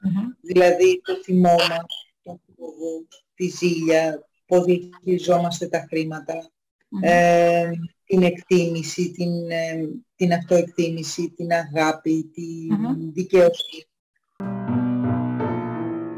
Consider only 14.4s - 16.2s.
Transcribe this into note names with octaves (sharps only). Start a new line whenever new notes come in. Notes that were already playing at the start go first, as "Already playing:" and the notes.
Already playing: B1 G3
B2
B1
A#1 A4
E3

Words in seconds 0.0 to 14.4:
Δηλαδή το θυμό μας, το φόβο, τη ζήλια, πώς διαχειριζόμαστε τα χρήματα, ε, την εκτίμηση, την, ε, την αυτοεκτίμηση, την αγάπη, την δικαιοσύνη.